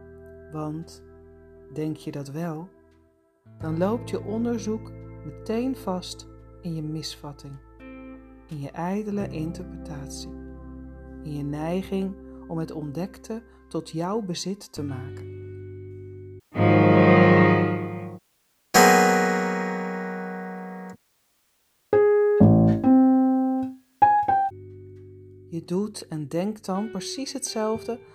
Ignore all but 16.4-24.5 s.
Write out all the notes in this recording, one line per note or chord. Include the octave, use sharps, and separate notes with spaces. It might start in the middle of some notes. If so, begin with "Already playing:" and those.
G#2 D#3 F3 F#3
D#3 F#3 A#3 B3 G#4 C5
G#4
A1
C4
G#5
G5